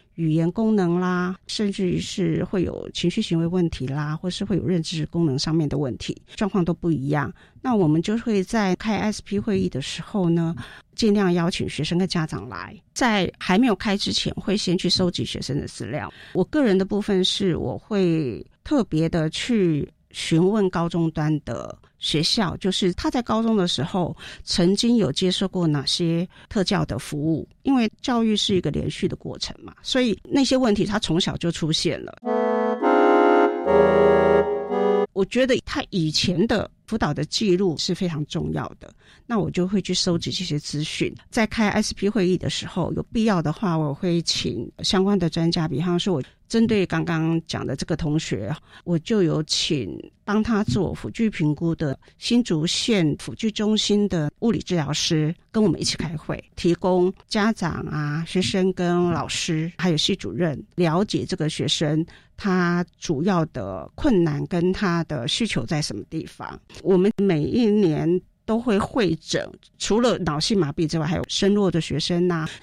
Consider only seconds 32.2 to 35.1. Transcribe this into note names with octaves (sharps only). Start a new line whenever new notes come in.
A3 B3
C4 D4 D#4 F4 G#4
E2 G3 G#4 A#4 C#5
G3 B3 G#4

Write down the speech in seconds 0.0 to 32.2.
语言功能啦，甚至于是会有情绪行为问题啦，或是会有认知功能上面的问题，状况都不一样。那我们就会在开 SP 会议的时候呢，尽量邀请学生跟家长来，在还没有开之前，会先去收集学生的资料。我个人的部分是，我会特别的去询问高中端的。学校就是他在高中的时候曾经有接受过哪些特教的服务，因为教育是一个连续的过程嘛，所以那些问题他从小就出现了。